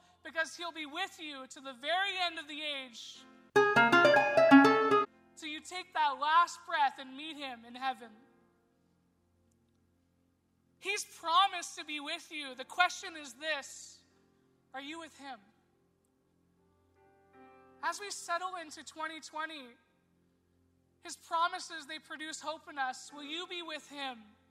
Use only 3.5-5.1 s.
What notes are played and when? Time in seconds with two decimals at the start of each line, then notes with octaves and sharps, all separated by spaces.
3.56 G#4
3.76 A#3
3.92 F4
4.05 D5
4.16 G#5
4.37 E5
4.51 C#4
4.64 A4
4.91 G#4